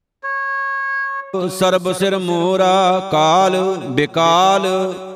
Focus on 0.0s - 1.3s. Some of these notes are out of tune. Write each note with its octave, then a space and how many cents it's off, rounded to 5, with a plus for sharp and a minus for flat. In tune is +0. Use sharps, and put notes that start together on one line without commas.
C#5 -20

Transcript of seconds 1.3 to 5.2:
ਸਰਬ ਸਿਰ ਮੋਰਾ, ਕਾਲ ਬਿਕਾਲ,